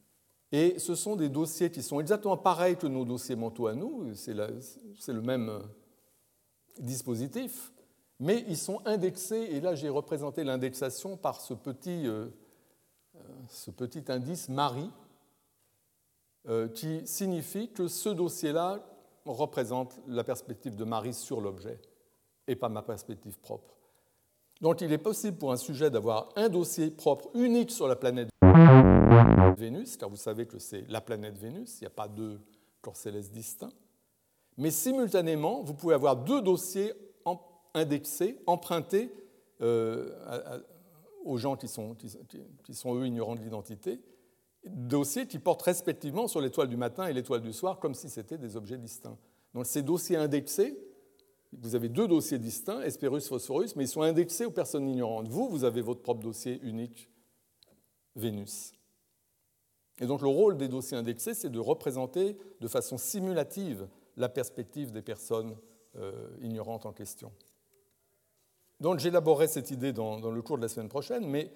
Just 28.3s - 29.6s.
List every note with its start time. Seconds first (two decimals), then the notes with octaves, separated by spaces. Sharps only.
28.42 F#2
28.54 E3
28.68 C3
28.83 F#1
28.98 D#1
29.11 A#2
29.25 A1
29.37 F#2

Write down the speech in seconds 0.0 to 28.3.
Et ce sont des dossiers qui sont exactement pareils que nos dossiers mentaux à nous, c'est le même euh, dispositif, mais ils sont indexés, et là j'ai représenté l'indexation par ce petit, euh, euh, ce petit indice Marie, qui signifie que ce dossier-là représente la perspective de Marie sur l'objet, et pas ma perspective propre. Donc il est possible pour un sujet d'avoir un dossier propre unique sur la planète